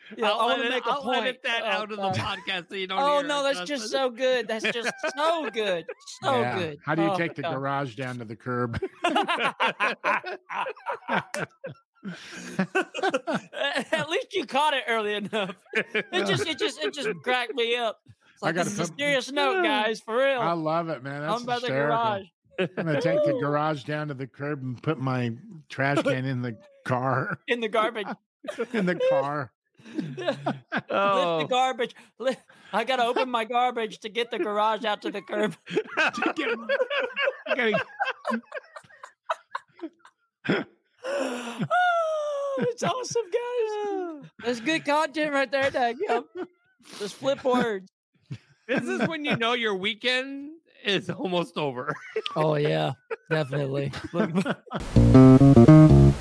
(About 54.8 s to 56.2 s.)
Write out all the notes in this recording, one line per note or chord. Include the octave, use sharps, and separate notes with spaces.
A#1
C3
C#3
A#2
D#3
C#2